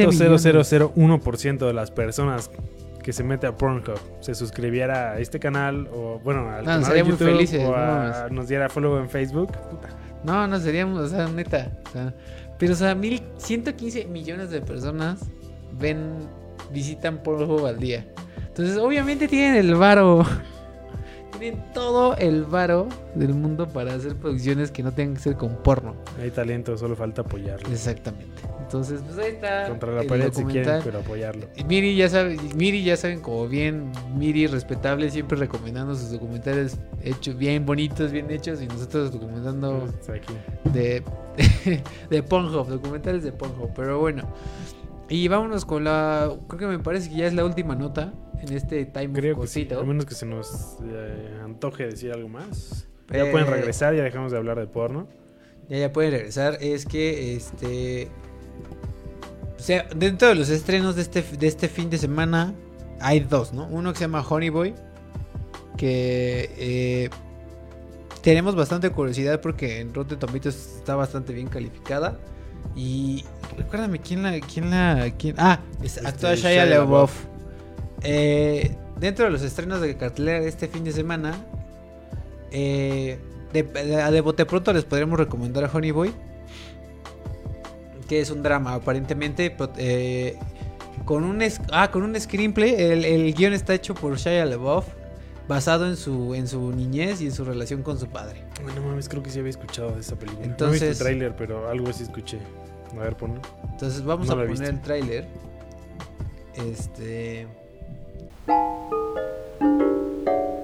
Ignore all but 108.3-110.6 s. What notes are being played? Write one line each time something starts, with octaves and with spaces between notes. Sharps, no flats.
D#4 B4 F5 G#5 A5 C6
A4
C5 D#5
D4 E4 G#4 C5
D#4 F4 G4 A#4 C5 D5
F4 G#4 C#5 D5 E5 F#5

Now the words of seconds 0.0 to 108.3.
punto millones. 0001% de las personas que se mete a Pornhub se suscribiera a este canal o bueno al No, canal sería de muy YouTube felices, o a- nos diera follow en Facebook puta. No, no seríamos, o sea, neta. o sea, pero, o sea, mil, 115 millones de personas ven, visitan Pornhub al día. Entonces, obviamente tienen el varo. Tienen todo el varo del mundo para hacer producciones que no tengan que ser con porno. hay talento solo falta apoyarlo Exactamente. Entonces, pues ahí está. contra la pared si quieren pero apoyarlo Miri ya sabe, Miri ya saben como bien, Miri respetable, siempre recomendando sus documentales hechos, bien bonitos, bien hechos, y nosotros documentando de, de Pornhub, documentales de Pornhub, pero bueno. Y vámonos con la, creo que me parece que ya es la última nota en este time creo of que sí cosito. a menos que se nos eh, antoje decir algo más Eh, ya pueden regresar ya dejamos de hablar de porno Ya, ya pueden regresar. Es que este. O sea, dentro de los estrenos de este, de este fin de semana hay dos, ¿no? Uno que se llama Honey Boy. Que eh, tenemos bastante curiosidad porque en Rotten Tomatoes está bastante bien calificada. Y recuérdame quién la. Quién la quién, ah, es, Este, actúa Shia Shia LaBeouf. Eh, dentro de los estrenos de cartelera de este fin de semana, eh, de, de, de bote pronto les podremos recomendar a Honey Boy. Que es un drama, aparentemente. eh, con un, ah, con un screenplay. El, el guion está hecho por Shia LaBeouf. Basado en su, en su niñez y en su relación con su padre. bueno mames creo que sí había escuchado de esta película no he Entonces- visto el tráiler pero algo sí escuché a ver ponlo Entonces vamos No a poner el tráiler. Este.